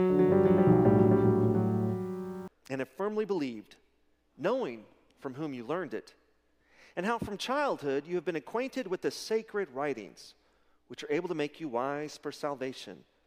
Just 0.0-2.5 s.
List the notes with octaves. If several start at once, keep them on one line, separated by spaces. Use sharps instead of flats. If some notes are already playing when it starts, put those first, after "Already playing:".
Already playing: F#3
D3
F#3
G2 G3
F3 F#3
G3
B1
F#3
A2 G3
F#3
A#1
G3
A2 F#3
A2
F#3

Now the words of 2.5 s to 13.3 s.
and have firmly believed, knowing from whom you learned it, and how from childhood you have been acquainted with the sacred writings, which are able to make you wise for salvation